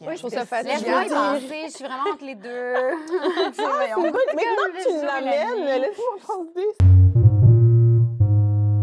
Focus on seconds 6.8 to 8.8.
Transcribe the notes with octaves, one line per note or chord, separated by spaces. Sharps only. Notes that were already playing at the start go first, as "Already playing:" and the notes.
Already playing: F#2
A#2
G#2
B2
A#2
G#2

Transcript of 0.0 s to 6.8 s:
Ouais, je trouve ça facile. Je suis vraiment entre les deux. Tu sais, voyons. Mais le tu l'amènes? Laisse-moi penser.